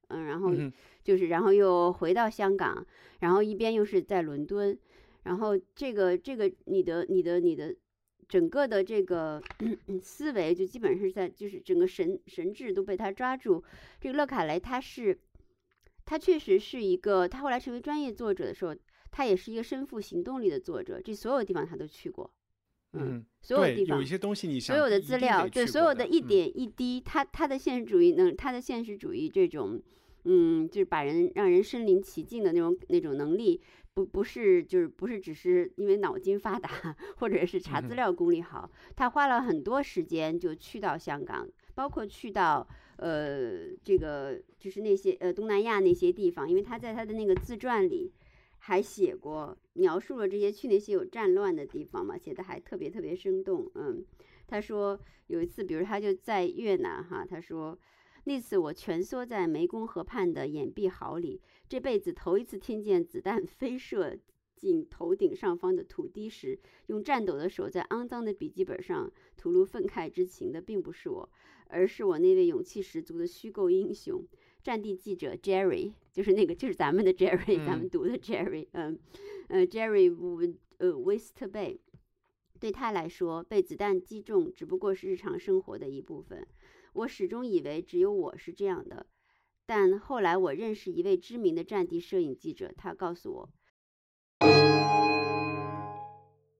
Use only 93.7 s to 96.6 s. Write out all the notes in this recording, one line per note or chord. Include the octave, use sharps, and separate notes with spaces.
G#2 D3 A4 F5 G#5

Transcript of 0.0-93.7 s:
嗯，然后就是然后又回到香港，然后一边又是在伦敦，然后这个这个你的你的你的整个的这个思维就基本是在就是整个神神智都被他抓住。这个勒卡雷他是他确实是一个，他后来成为专业作者的时候。他也是一个身负行动力的作者，这所有地方他都去过，嗯，所有地方有一些东西，你所有的资料，对所有的一点一滴，他他的现实主义能，他的现实主义这种，嗯，就是把人让人身临其境的那种那种能力，不不是就是不是只是因为脑筋发达，或者是查资料功力好，他花了很多时间就去到香港，包括去到呃这个就是那些呃东南亚那些地方，因为他在他的那个自传里。还写过描述了这些去那些有战乱的地方嘛，写的还特别特别生动。嗯，他说有一次，比如他就在越南哈，他说那次我蜷缩在湄公河畔的掩蔽壕里，这辈子头一次听见子弹 飞射进头顶上方的土地时，用颤抖的手在肮脏的笔记本上吐露愤慨之情的，并不是我，而是我那位勇气十足的虚构英雄。战地记者 Jerry 就是那个，就是咱们的 Jerry，咱们读的 Jerry，嗯，呃，Jerry 呃 West Bay，对他来说，被子弹击中只不过是日常生活的一部分。我始终以为只有我是这样的，但后来我认识一位知名的战地摄影记者，他告诉我，